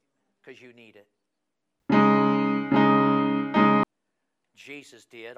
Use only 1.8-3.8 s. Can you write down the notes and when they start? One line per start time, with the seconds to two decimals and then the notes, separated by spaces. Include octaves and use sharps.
1.89 C#3 G#3 D#4
2.71 C#3 G#3 D#4
3.54 C#3 G#3 D#4